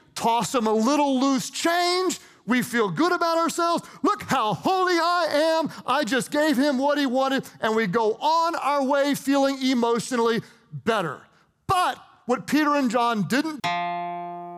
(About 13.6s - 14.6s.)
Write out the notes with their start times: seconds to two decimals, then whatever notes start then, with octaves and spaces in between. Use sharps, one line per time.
13.64 F3